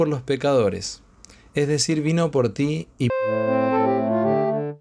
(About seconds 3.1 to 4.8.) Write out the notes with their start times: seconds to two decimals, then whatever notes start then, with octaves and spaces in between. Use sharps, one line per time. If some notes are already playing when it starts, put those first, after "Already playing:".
Already playing: C5
3.22 A2
3.47 C4
3.71 A2 A4
3.84 G4
3.97 A3
4.10 F4
4.22 D3 G4
4.47 D3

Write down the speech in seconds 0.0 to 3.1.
por los pecadores, es decir, vino por ti y